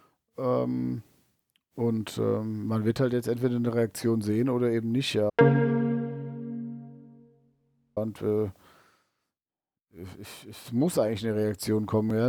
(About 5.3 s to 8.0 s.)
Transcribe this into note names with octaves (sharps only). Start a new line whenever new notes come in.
C#3 A#3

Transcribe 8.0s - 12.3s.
Und äh, es muss eigentlich eine Reaktion kommen, ja.